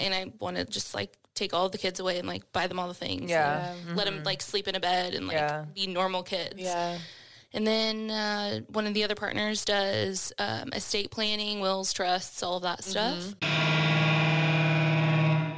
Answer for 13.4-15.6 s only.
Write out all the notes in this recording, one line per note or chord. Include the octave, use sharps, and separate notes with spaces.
D#3 E4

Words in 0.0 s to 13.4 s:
And I want to just like take all the kids away and like buy them all the things. Yeah. Mm-hmm. Let them like sleep in a bed and like yeah. be normal kids. Yeah. And then uh, one of the other partners does um, estate planning, wills, trusts, all of that stuff, mm-hmm.